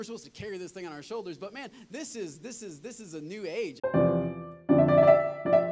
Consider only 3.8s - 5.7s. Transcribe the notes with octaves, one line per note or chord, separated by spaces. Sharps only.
C5
E2 C3 F3 D5
F2 D3 F3 D5
E5
D5
E5
D5
E5
F3 D5
E5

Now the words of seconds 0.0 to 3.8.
supposed to carry this thing on our shoulders. But man, this is this is this is a new age.